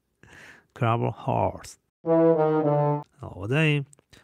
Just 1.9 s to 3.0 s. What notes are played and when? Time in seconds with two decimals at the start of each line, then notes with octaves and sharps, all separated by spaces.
2.07 E3
2.35 D#3
2.63 D3